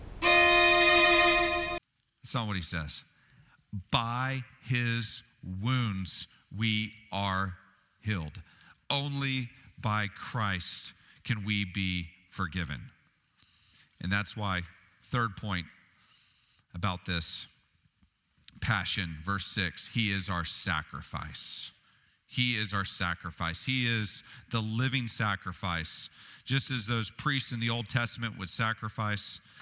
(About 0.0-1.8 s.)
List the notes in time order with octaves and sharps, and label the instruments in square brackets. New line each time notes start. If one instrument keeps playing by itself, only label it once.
[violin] F4 D#5